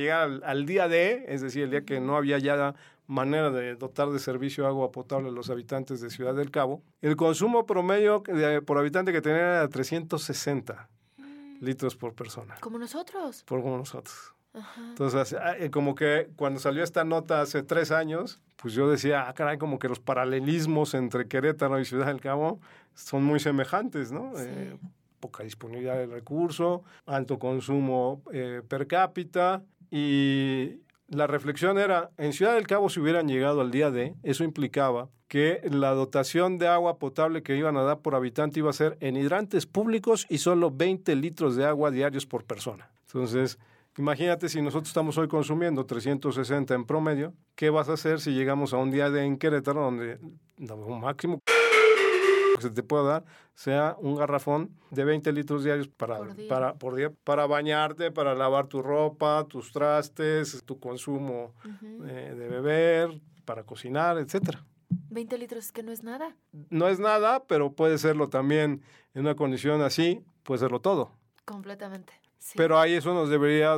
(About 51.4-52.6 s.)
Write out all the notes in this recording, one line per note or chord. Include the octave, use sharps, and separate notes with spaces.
A#4
A4
G4
F#4
G4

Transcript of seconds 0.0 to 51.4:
llegar al, día de, es decir, el día que no había ya manera de dotar de servicio agua potable a los habitantes de Ciudad del Cabo, el consumo promedio por habitante que tenía era 360 mm. litros por persona. Como nosotros. Por como nosotros. Entonces, ah, eh, como que cuando salió esta nota hace tres años, pues yo decía, ah, caray, como que los paralelismos entre Querétaro y Ciudad del Cabo son muy semejantes, ¿no? Sí. Eh, poca disponibilidad del recurso, alto consumo eh, per cápita y la reflexión era, en Ciudad del Cabo si hubieran llegado al día de, eso implicaba que la dotación de agua potable que iban a dar por habitante iba a ser en hidrantes públicos y solo 20 litros de agua diarios por persona. Entonces, Imagínate si nosotros estamos hoy consumiendo 360 en promedio, ¿qué vas a hacer si llegamos a un día de en Querétaro donde lo máximo